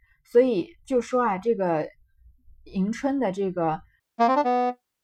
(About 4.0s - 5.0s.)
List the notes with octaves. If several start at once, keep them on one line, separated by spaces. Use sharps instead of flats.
A#3
C4
D4
B3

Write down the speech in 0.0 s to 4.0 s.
所以就说啊，这个迎春的这个